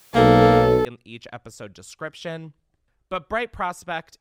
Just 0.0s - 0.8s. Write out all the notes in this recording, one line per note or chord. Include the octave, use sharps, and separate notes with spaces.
B1 A#3 A4